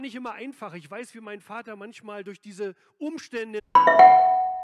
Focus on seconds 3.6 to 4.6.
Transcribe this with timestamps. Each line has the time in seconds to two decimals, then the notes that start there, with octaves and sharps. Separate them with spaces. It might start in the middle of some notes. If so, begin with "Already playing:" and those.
3.75 B5
3.87 E5
3.99 F#5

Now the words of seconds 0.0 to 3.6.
nicht immer einfach. Ich weiß, wie mein Vater manchmal durch diese Umstände